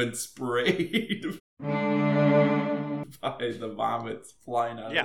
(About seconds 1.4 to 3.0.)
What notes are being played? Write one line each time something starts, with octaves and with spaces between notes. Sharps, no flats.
D3 G#3 A3 D4